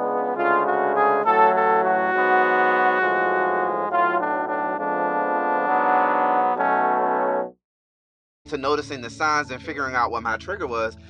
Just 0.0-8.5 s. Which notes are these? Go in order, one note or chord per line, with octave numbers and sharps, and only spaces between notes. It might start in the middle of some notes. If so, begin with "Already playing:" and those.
Already playing: C#2 C#3 G#3 B3 D4
D2 C#3 G#3 F4
F#4
G#4
A1 A2 F#3 A3 A4
A4
F#4
G#2 F#3 B3
B1 A2 F3 G#3
B1 A2 F#3 F4
D4
D4
F2 F3 G#3 B3 D4
G#2 F#3 B3
B1 B2 F#3 A3 C#4
C#4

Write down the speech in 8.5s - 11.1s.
to noticing the signs and figuring out what my trigger was,